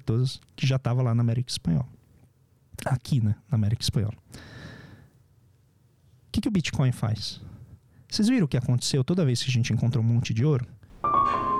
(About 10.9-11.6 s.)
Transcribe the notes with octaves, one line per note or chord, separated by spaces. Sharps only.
D6
C#6
C6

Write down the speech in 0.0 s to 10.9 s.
Todos que já estavam lá na América Espanhola. Aqui, né? Na América Espanhola. O que, que o Bitcoin faz? Vocês viram o que aconteceu toda vez que a gente encontrou um monte de ouro?